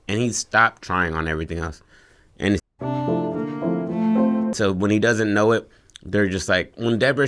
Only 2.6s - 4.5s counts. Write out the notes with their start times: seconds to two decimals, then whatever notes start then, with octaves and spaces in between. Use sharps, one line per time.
2.81 C3 D4
3.07 F3 A3 E4 A4
3.35 D3 A#3
3.62 F3 A3 C4 E4
3.89 F3 A3
4.15 C4 F4 C5